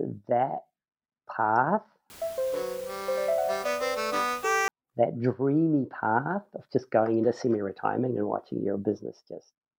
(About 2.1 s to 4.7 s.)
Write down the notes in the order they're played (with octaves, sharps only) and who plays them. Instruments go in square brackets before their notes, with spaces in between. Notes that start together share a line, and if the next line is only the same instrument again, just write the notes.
[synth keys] E5
C5
[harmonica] D3 F#3 [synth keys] B4
[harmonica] G3
[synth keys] C5
D5
E5
F#5
[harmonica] G3 [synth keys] E5
[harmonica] B3 [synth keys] D5
[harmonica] C4 [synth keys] B4
[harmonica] A3
D3 G3 B3
[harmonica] G4 [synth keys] A4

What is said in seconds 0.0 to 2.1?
that path